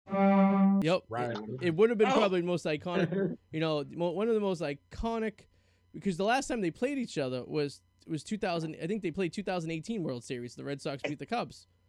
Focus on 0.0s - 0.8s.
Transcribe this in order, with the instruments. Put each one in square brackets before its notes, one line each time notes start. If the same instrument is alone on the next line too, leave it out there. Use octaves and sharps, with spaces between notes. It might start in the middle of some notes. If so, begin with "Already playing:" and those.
[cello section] G3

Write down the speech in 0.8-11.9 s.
Yep. Right. It would have been Oh. probably the most iconic. You know, one of the most iconic because the last time they played each other was was 2000. I think they played 2018 World Series. The Red Sox beat the Cubs